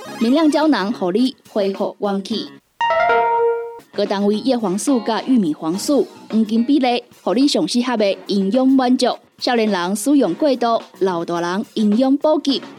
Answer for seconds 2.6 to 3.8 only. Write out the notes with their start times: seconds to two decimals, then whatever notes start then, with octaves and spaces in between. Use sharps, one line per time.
2.81 A#5
2.90 E5
3.00 F5
3.09 A#4